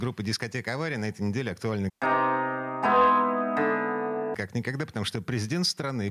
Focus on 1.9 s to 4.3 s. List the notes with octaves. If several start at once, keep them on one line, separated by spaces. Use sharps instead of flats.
C3 D#4 A#5
G#3 B3 D#4 E4
D3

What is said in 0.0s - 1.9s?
группы «Дискотека Авария» на этой неделе актуальны